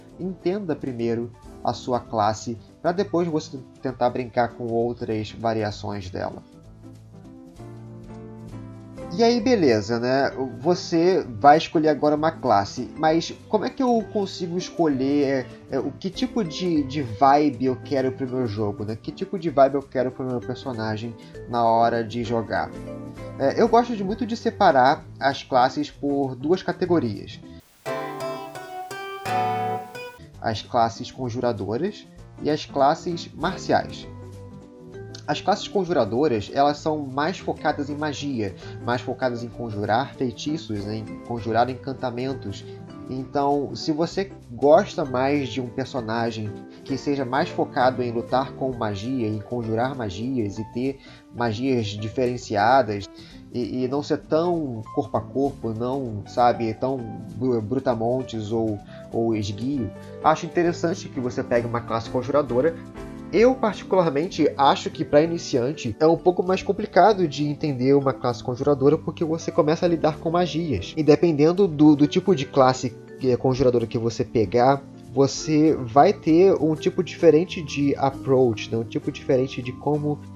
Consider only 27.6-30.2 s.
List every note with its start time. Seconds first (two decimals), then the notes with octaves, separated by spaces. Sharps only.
27.86 D3 G3 C4 E4
28.20 E4
28.55 F#4
28.91 G4
29.25 A2 F#3 B3 A4
29.95 B4